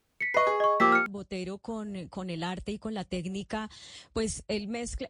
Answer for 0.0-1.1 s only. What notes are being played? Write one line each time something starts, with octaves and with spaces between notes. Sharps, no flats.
B6 C#7
B4 D#5 C#6 C7
G#4
D#5 C#6
F3 A#3 G4 D6 E6 B6
F6 C#7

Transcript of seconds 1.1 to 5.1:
Botero con, con el arte y con la técnica, pues él mezcla,